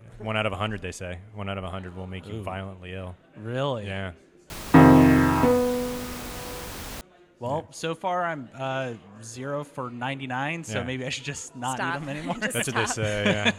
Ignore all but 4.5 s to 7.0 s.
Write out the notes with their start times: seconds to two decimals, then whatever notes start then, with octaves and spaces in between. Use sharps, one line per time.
4.74 F2 C3 D#3
5.43 B3